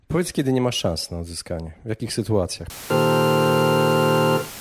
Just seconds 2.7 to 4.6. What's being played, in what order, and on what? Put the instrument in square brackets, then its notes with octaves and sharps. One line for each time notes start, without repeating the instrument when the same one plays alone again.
[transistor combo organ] A#2 D#3 G4 A4 C5 F6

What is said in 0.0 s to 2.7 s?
Powiedz, kiedy nie ma szans na odzyskanie? W jakich sytuacjach?